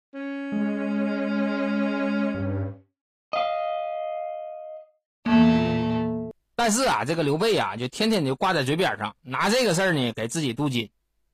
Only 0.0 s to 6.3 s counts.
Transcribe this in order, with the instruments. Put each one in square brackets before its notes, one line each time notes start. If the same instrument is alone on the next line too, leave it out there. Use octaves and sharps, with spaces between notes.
[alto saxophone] C#4
[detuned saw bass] G#3
G2
[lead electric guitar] D#5 F5
[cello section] E2 A#2 [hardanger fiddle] A3 [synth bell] A#3